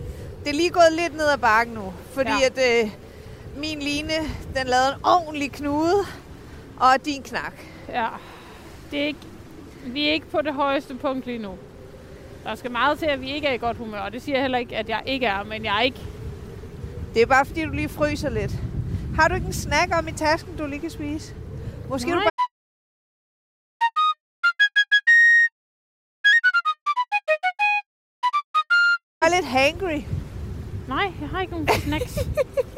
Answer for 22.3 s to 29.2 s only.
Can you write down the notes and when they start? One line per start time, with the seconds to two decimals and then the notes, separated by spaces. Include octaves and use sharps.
22.39 B5
23.81 A#5
23.96 D#6
24.44 F6
24.60 G#6
24.76 G#6
24.92 G#6
25.07 A#6
26.25 G#6
26.33 A#6
26.44 F#6
26.54 F6
26.65 D#6
26.86 D6
26.96 B5
27.12 G#5
27.28 D#5
27.43 F#5
27.59 G#5
28.23 B5
28.33 D6
28.55 D#6
28.70 F6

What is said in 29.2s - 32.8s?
bare lidt hangry. Nej, jeg har ikke nogen snacks.